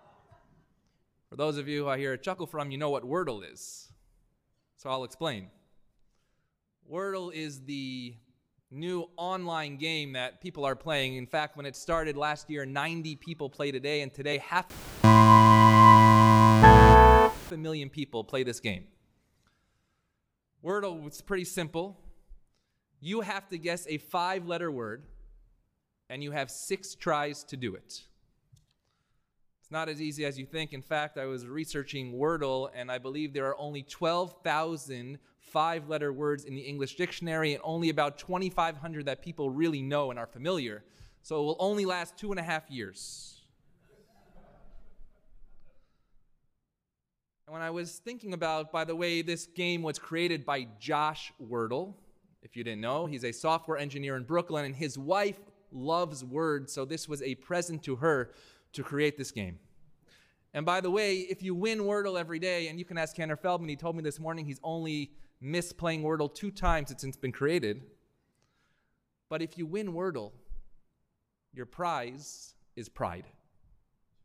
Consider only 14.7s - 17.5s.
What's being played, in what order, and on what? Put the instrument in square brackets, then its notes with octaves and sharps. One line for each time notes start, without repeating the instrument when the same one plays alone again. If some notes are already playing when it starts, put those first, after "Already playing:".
[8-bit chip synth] A2 [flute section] B5 C6
[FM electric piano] B1 A5 G#6 [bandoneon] A3 B3 A4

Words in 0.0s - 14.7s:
For those of you who I hear a chuckle from, you know what Wordle is. So I'll explain. Wordle is the new online game that people are playing. In fact, when it started last year, 90 people played a day, and today, half